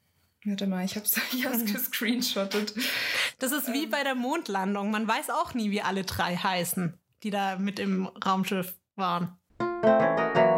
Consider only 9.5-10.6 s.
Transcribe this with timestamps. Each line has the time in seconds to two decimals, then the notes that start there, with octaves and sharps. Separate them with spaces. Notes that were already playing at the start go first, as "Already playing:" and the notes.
9.60 F4
9.83 A3 C4
10.00 E3 C#4
10.17 F#4 A#4 D#5
10.35 E3 F#3 A#3 F#4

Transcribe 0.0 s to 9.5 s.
warte mal, ich hab's, ich hab's gescreenshottet. Das ist wie bei der Mondlandung. Man weiß auch nie, wie alle drei heißen, die da mit im Raumschiff waren.